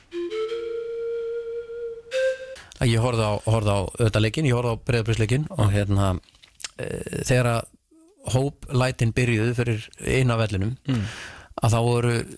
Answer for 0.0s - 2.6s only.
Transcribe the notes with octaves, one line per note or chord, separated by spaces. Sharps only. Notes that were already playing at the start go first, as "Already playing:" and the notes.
F4
A4
A#4
C5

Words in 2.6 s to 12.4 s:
að ég horfði á, horfði á auðvitað leikin, ég horfði á breyðabrisleikin og hérna þegar að hóplætin byrjuðu fyrir eina vellinum að þá voru